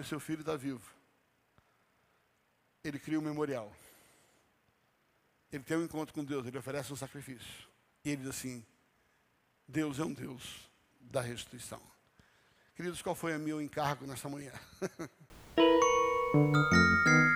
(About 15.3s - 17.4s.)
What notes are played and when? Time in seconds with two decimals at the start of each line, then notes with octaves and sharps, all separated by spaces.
15.58 E4 A#4 B4
15.82 C#6 C#7
16.34 D3
16.54 D#6 F6
16.72 F2 A3 F6 A#6 C#7
17.06 D#3 B3 F6 G#6 C7